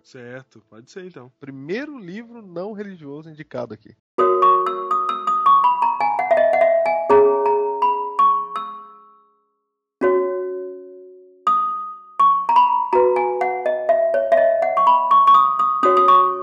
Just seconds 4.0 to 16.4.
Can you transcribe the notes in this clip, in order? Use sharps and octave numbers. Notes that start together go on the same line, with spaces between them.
F#4 A#4 C#5 D#6
C#6
E6
D#6
E6
D#6
C#6
B5
A#5
G#5
F#5
E5
D#5
F#5
E5
G#5
C#4 G#4 C#5 A#5
A#5
B5
C#6
E6
C#4 F#4 C#5
D#6
C#6
A#5
B5
F#4 B4 A#5
G#5
F#5
D#5
E5
C#5
E5
D#5
F#5
C#6
B5
C#6
C#6
D#6
D#6
C#4 F#4 C#5 D#6
D#6
C#6